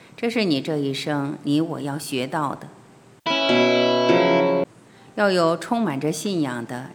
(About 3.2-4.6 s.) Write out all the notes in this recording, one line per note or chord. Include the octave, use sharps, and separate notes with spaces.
C#4 E4 B4
B2
C#3 F3 F#3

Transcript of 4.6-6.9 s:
要有充满着信仰的。